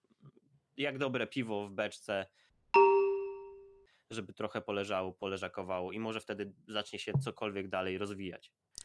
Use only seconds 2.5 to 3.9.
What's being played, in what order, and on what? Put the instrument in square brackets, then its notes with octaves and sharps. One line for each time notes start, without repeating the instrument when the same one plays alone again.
[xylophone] G4 A#5